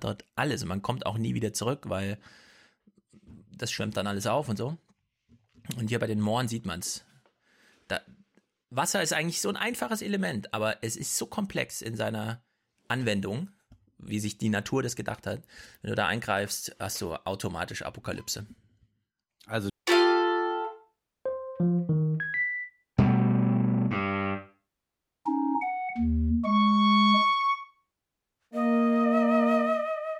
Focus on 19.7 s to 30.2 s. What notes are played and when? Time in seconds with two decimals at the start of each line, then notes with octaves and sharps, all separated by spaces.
19.87 F4 G4 A4 F5
21.26 C5
21.60 F3
21.89 D#3
22.20 G#6
22.34 B6
22.98 B2 G3 A3
23.91 G2
25.26 C#4 D#4
25.62 F#5
25.98 D#2
26.45 G#3 C#6
28.54 A#3 D#5